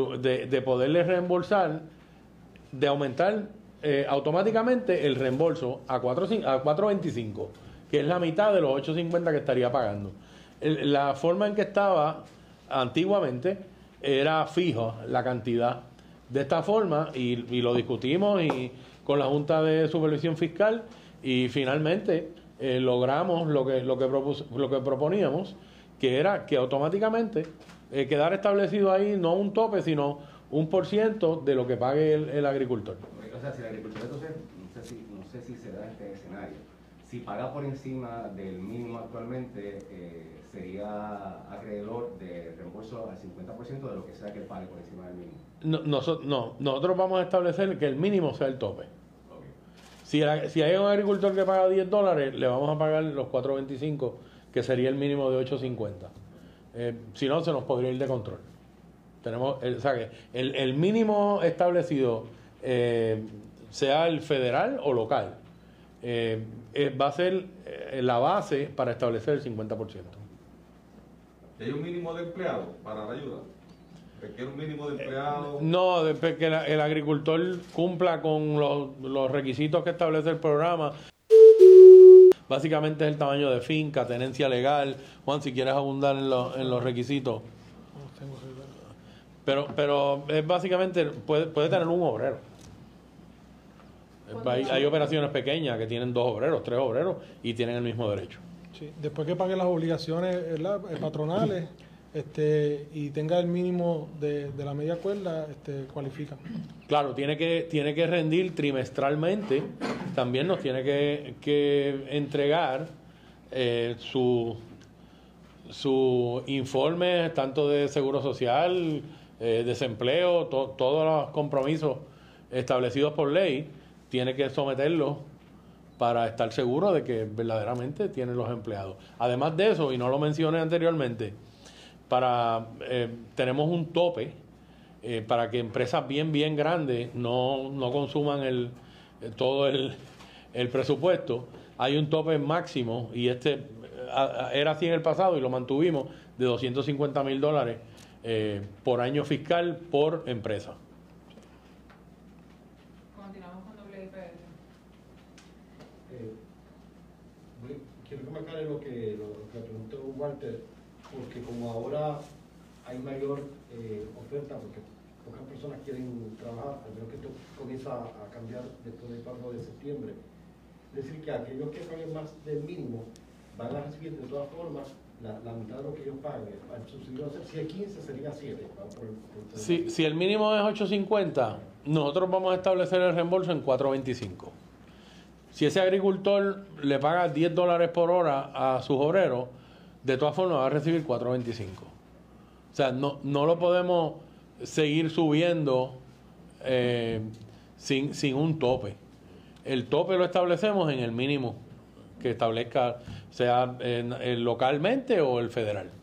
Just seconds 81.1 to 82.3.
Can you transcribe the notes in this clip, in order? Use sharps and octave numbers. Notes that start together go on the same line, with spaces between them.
A4
F#4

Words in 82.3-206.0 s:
básicamente es el tamaño de finca, tenencia legal. Juan, si quieres abundar en, los- en los requisitos. Pero, pero es básicamente, puede, puede tener un obrero. Hay, hay operaciones pequeñas que tienen dos obreros, tres obreros y tienen el mismo derecho. Sí, después que pague las obligaciones ¿verdad? eh, patronales este, y tenga el mínimo de, de la media cuerda, este, cualifica. Claro, tiene que, tiene que rendir trimestralmente, también nos tiene que, que entregar eh, su, su informe tanto de seguro social, eh, desempleo, to- todos los compromisos establecidos por ley, tiene que someterlos para estar seguro de que verdaderamente tiene los empleados. Además de eso, y no lo mencioné anteriormente, para eh, tenemos un tope eh, para que empresas bien, bien grandes no, no consuman el, eh, todo el, el presupuesto. Hay un tope máximo y este eh, a- a- era así en el pasado y lo mantuvimos de 250 mil dólares eh, por año fiscal por empresa. Continuamos con WIPR. Eh, quiero que me aclare lo que, lo, lo que preguntó Walter, porque como ahora hay mayor eh, oferta, porque pocas personas quieren trabajar, al menos que esto comienza a, cambiar después del pago de septiembre, es decir, que aquellos que paguen más del mínimo van a recibir de todas formas la, mitad de lo que ellos paguen. Si es 15 sería 7. vamos por- por- Si, si el mínimo es 8.50, nosotros vamos a establecer el reembolso en 4.25. Si ese agricultor le paga 10 dólares por hora a sus obreros, de todas formas va a recibir 4.25. O sea, no, no lo podemos seguir subiendo eh, sin, sin un tope. El tope lo establecemos en el mínimo que establezca, sea en- en localmente o el federal.